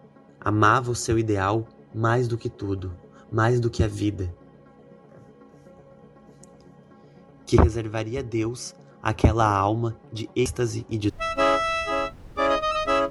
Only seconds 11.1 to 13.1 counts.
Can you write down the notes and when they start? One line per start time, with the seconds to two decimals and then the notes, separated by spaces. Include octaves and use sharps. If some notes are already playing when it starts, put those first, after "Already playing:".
11.20 E5 E6
11.37 C#4 E4 G#4 E5 E6
11.87 C#4 E4 G#4
12.37 C#4 E4 G#4 D5 D6
12.49 D#5 D#6
12.62 D#5 D#6
12.71 E6
12.74 D#5 D#6
12.87 C#4 E4 G#4 E5 E6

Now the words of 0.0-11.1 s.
Amava o seu ideal mais do que tudo, mais do que a vida. Que reservaria Deus aquela alma de êxtase e de